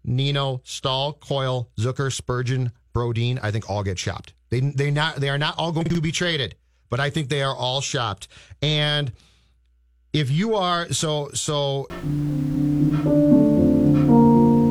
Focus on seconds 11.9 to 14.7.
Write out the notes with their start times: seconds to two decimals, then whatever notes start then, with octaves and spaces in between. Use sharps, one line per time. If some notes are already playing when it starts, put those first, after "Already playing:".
Already playing: F3
12.03 D3
12.28 C4
12.54 D3
12.80 D#3
13.06 D4
13.31 A3
13.56 F2
13.83 D3
14.08 A#3
14.34 F3